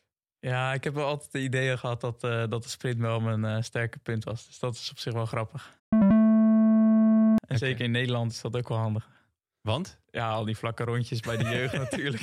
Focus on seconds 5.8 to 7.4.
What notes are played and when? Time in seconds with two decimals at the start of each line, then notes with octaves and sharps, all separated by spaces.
5.92 A3
6.01 G3
6.10 A3